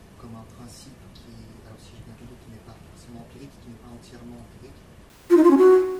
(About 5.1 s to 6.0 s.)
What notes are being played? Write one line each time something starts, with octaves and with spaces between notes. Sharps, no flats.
F4
D#4
F4
C#4
F#4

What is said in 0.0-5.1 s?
comme un principe qui, alors si j'ai bien compris, qui n'est pas forcément empirique, qui n'est pas entièrement empirique,